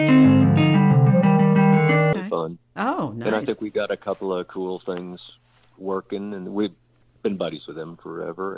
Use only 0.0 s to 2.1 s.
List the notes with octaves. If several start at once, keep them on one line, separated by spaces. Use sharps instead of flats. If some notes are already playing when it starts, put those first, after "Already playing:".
Already playing: D3 D#4
C4
G#2
F3
D#4
G3
C3
G3
F3
D#3 G3
G3
G3
D3
D4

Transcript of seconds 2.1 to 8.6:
really fun. Oh, nice. And I think we got a couple of cool things working, and we've been buddies with him forever.